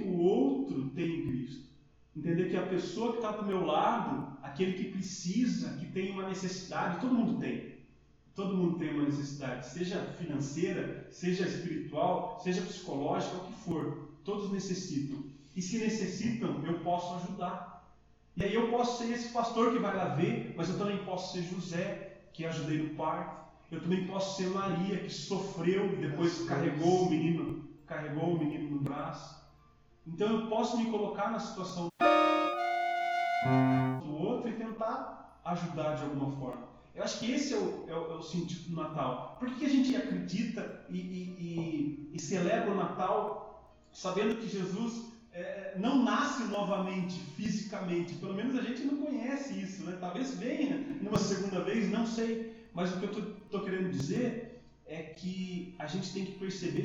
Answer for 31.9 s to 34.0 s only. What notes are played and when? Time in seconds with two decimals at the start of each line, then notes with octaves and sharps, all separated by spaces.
32.01 D#4 F4 C#5 D5 D#6
32.57 F5 F#5
33.47 C3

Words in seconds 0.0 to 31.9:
o outro tem Cristo. Entender que a pessoa que está do meu lado, aquele que precisa, que tem uma necessidade, todo mundo tem. Todo mundo tem uma necessidade, seja financeira, seja espiritual, seja psicológica, o que for. Todos necessitam. E se necessitam, eu posso ajudar. E aí eu posso ser esse pastor que vai lá ver, mas eu também posso ser José, que ajudei no parto. Eu também posso ser Maria, que sofreu e depois carregou o menino, carregou o menino no braço. Então eu posso me colocar na situação